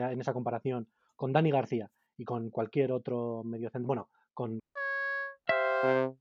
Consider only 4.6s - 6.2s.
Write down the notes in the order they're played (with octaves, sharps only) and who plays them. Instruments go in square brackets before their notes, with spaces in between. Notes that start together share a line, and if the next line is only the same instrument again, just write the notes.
[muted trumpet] C#5
[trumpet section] G4 C5 [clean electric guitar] E5 [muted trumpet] F5
[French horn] C3